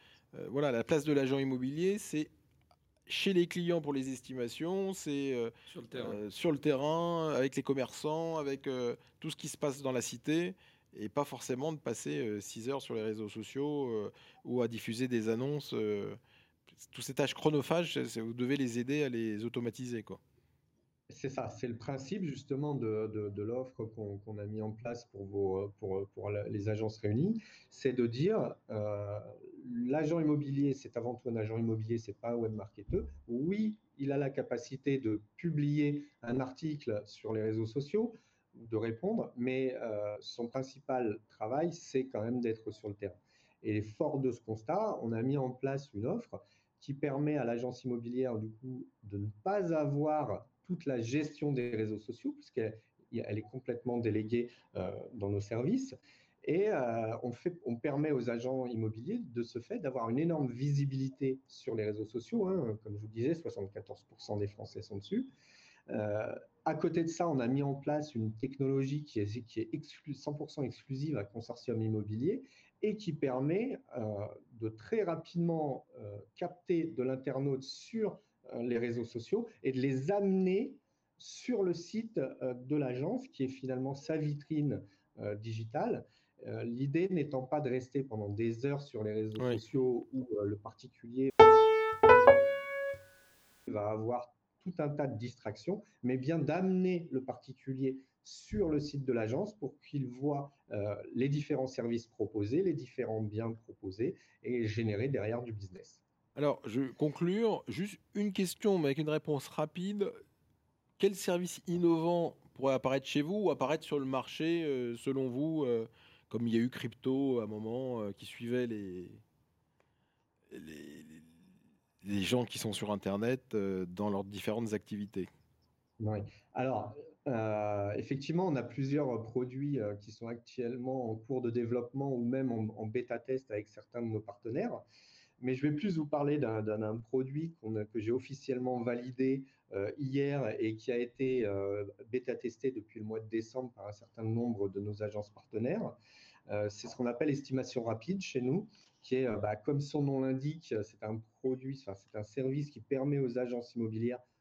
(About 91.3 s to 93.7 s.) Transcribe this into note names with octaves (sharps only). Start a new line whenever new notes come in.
A4
A4
B4
C#5